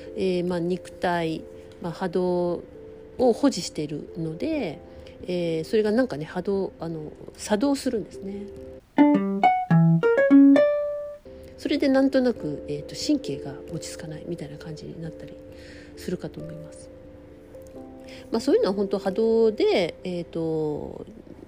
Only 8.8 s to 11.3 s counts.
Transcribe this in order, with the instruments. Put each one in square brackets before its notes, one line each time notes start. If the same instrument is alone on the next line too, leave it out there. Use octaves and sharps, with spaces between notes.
[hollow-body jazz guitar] D4
G3
F#5
E3
A#4
C#5
C#4
D5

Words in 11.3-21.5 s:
それでなんとなく、えーと、神経が落ち着かないみたいな感じになったりするかと思います。まあ、そういうのは本当波動で、えーと、